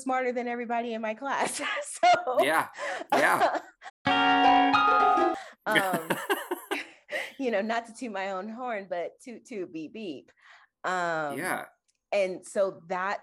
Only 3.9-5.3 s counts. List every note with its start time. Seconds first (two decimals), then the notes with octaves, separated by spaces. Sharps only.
4.07 C#4 G4 A#4 F#5
4.44 C5 G5 B5
4.74 G#5 D#6 F6
4.87 A4 C5 F#5
5.00 G4 G#4 F5 F#5
5.17 E4 F4 G4 E5